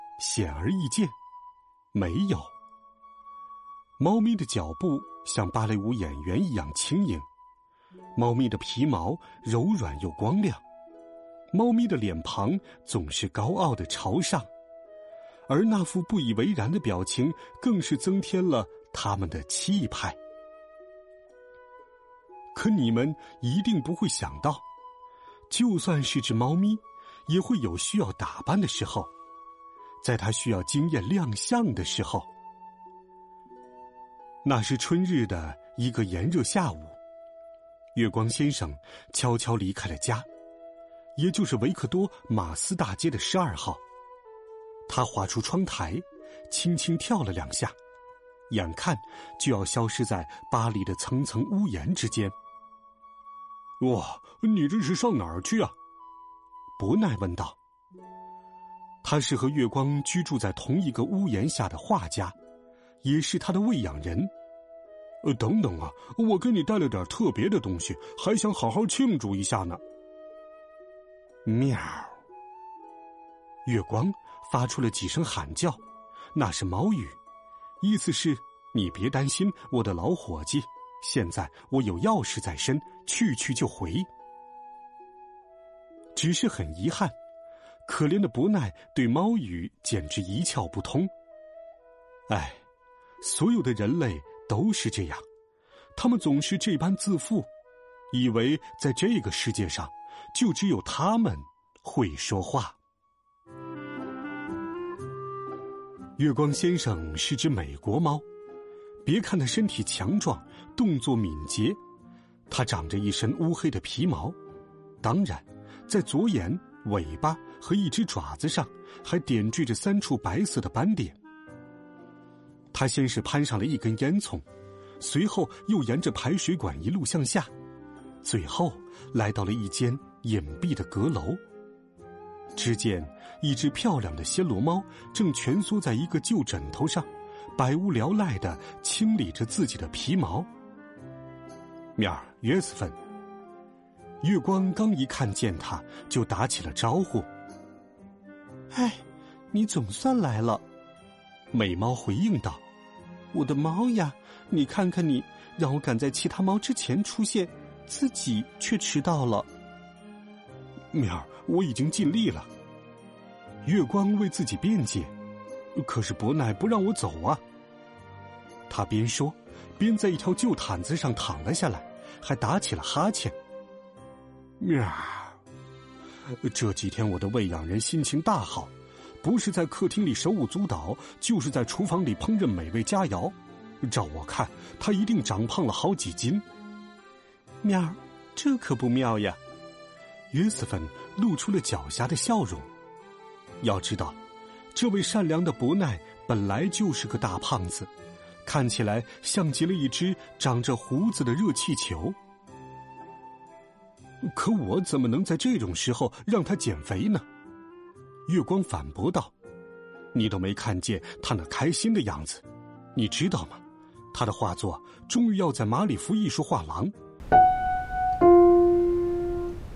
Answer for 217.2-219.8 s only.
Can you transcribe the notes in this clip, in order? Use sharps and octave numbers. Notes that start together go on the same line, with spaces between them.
F#5
F4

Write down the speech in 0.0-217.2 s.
显而易见，没有。猫咪的脚步像芭蕾舞演员一样轻盈，猫咪的皮毛柔软又光亮，猫咪的脸庞总是高傲的朝上，而那副不以为然的表情更是增添了它们的气派。可你们一定不会想到，就算是只猫咪，也会有需要打扮的时候。在它需要惊艳亮相的时候，那是春日的一个炎热下午，月光先生悄悄离开了家，也就是维克多马斯大街的十二号。他滑出窗台，轻轻跳了两下，眼看就要消失在巴黎的层层屋檐之间。哇，你这是上哪儿去啊？伯奈问道。他是和月光居住在同一个屋檐下的画家，也是他的喂养人。呃，等等啊，我给你带了点特别的东西，还想好好庆祝一下呢。喵！月光发出了几声喊叫，那是猫语，意思是你别担心，我的老伙计。现在我有钥匙在身，去去就回。只是很遗憾，可怜的伯奈对猫语简直一窍不通。唉，所有的人类都是这样，他们总是这般自负，以为在这个世界上就只有他们会说话。月光先生是只美国猫。别看它身体强壮，动作敏捷，它长着一身乌黑的皮毛，当然，在左眼、尾巴和一只爪子上还点缀着三处白色的斑点。他先是攀上了一根烟囱，随后又沿着排水管一路向下，最后来到了一间隐蔽的阁楼。只见一只漂亮的暹罗猫正蜷缩在一个旧枕头上。百无聊赖的清理着自己的皮毛。面儿约瑟芬，月光刚一看见他，就打起了招呼。哎，你总算来了，美猫回应道：“我的猫呀，你看看你，让我赶在其他猫之前出现，自己却迟到了。”面儿，我已经尽力了。月光为自己辩解。可是伯奈不让我走啊！他边说，边在一条旧毯子上躺了下来，还打起了哈欠。喵！这几天我的喂养人心情大好，不是在客厅里手舞足蹈，就是在厨房里烹饪美味佳肴。照我看，他一定长胖了好几斤。喵，这可不妙呀！约瑟芬露出了狡黠的笑容。要知道。这位善良的伯奈本来就是个大胖子，看起来像极了一只长着胡子的热气球。可我怎么能在这种时候让他减肥呢？月光反驳道：“你都没看见他那开心的样子，你知道吗？他的画作终于要在马里夫艺术画廊，